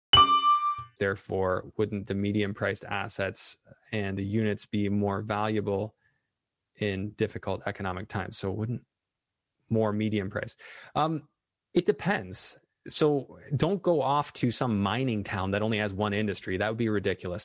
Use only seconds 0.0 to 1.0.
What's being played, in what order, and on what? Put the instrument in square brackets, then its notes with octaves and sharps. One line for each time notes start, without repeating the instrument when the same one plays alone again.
[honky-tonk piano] D6 F#7